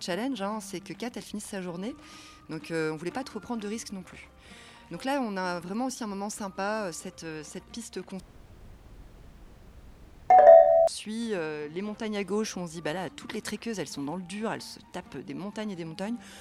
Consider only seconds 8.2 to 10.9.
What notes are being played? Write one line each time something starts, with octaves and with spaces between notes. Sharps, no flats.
F#5
D5
E5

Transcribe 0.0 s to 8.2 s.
challenge, hein, c'est que Kat, elle finisse sa journée, donc euh, on voulait pas trop prendre de risques non plus. Donc là, on a vraiment aussi un moment sympa, euh, cette, euh, cette piste qu'on